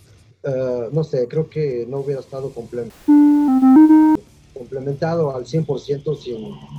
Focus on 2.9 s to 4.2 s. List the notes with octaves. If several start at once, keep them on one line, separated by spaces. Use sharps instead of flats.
D4
C4
C4
D#4
D#4